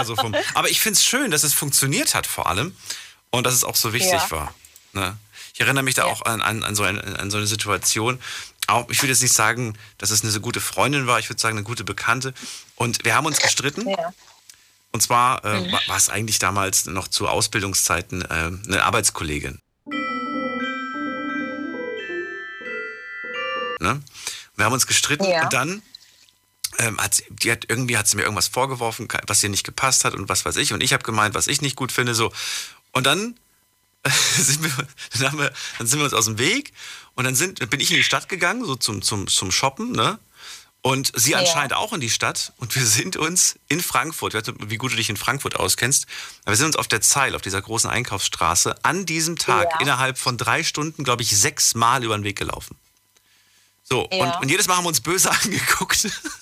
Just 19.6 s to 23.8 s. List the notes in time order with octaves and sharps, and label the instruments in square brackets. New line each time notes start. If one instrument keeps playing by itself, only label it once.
[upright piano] D4
[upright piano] C4 [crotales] E6 B6 D7 G7
[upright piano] B3
D4
C4
B3
C4
[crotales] G6 D7 G7
[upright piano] D4
C4
D4
[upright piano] D4 [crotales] E6 G6 B6 D7
[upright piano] C4
D4
E4
B4
A4
[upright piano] G4 [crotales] A6 E7 G7
[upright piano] F4
G4
B4
[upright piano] A4 [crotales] F6 B6 E7
[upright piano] B4
[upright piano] C5 [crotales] D6 A6 D7 F7
[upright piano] C5
B4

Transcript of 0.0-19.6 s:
So vom, aber ich finde es schön, dass es funktioniert hat vor allem und dass es auch so wichtig Ja. war. Ne? Ich erinnere mich da auch an, an, an, so ein, an so eine Situation. Ich würde jetzt nicht sagen, dass es eine so gute Freundin war, ich würde sagen, eine gute Bekannte. Und wir haben uns gestritten. Ja. Und zwar äh, war war es eigentlich damals noch zu Ausbildungszeiten äh, eine Arbeitskollegin.